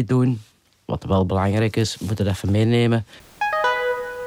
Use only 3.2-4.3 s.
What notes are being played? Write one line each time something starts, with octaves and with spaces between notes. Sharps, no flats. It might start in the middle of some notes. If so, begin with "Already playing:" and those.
G#5
D#5
B4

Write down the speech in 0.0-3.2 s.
doen, wat wel belangrijk is, moet het even meenemen.